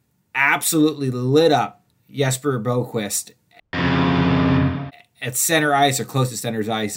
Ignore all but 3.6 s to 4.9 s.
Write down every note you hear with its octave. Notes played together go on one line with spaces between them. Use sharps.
F2 C#3